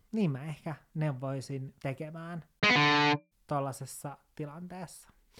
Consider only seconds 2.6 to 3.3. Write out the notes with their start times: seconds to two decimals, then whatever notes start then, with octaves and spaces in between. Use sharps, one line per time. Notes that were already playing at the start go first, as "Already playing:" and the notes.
2.63 G#3
2.69 B3
2.76 D3